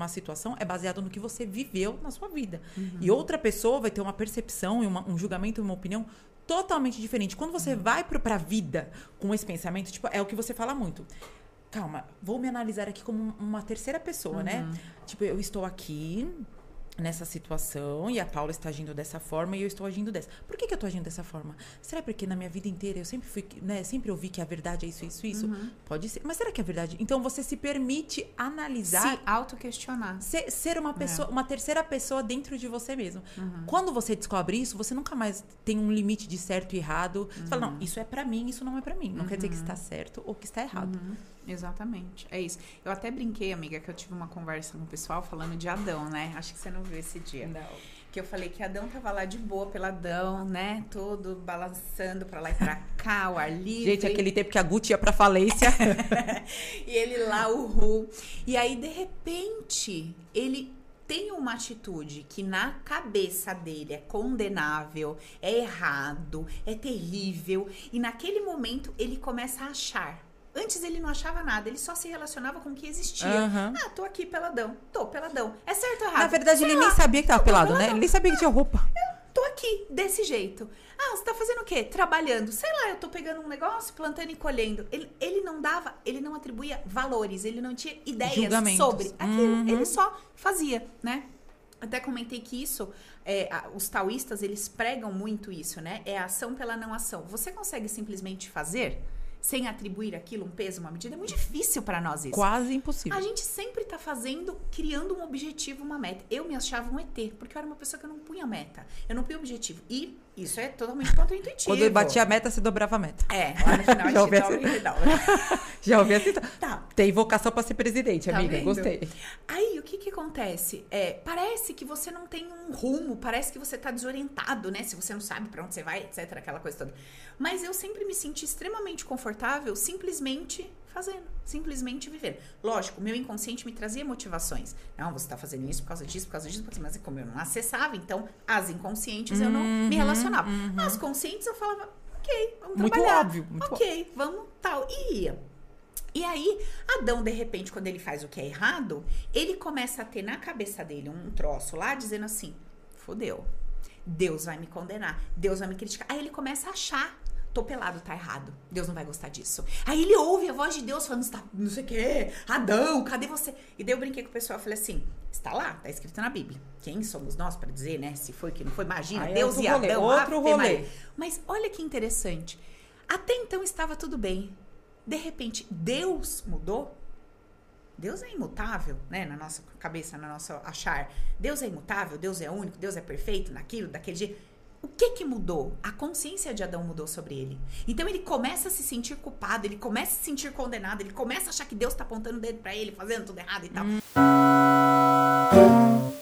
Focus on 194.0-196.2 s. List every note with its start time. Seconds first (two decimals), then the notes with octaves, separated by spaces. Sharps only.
194.16 C#3 B4 E5 F#5
195.51 G3 A#3 F#4 D5
195.68 C3